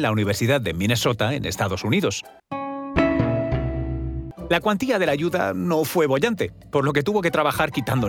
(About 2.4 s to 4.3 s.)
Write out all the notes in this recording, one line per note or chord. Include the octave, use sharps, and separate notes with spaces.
C#4
D2 G#3 C#4 E4 E5
A#2 C#3
C2 B2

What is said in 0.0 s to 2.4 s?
la Universidad de Minnesota, en Estados Unidos.